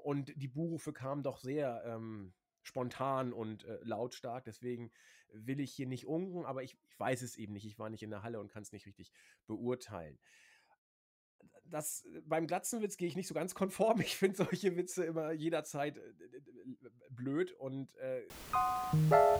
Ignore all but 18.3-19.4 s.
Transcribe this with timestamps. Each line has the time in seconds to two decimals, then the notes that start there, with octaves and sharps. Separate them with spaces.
18.53 F#5 C6 D#6
18.93 D#3
19.11 G#4 D5 E5 F5 A5